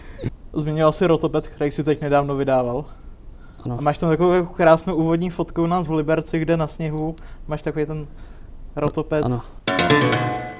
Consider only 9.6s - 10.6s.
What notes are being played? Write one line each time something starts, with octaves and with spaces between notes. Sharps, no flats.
F#2
F2
D3
B2
G#2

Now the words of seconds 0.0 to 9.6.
Zmínil si Rotopet, který si teď nedávno vydával. Ano. A máš tam takovou jako krásnou úvodní fotku u nás v Liberci, kde na sněhu máš takový ten rotoped ano.